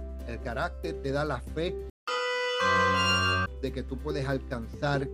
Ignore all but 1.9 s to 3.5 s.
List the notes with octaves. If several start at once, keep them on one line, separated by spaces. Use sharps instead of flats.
B4 D#6 F6
F#2 C5 C#6 D6 G6
F6